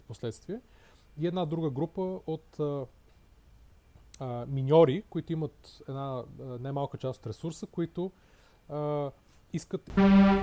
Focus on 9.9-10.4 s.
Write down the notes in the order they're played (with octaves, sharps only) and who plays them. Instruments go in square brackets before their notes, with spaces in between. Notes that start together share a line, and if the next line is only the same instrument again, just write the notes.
[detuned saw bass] G3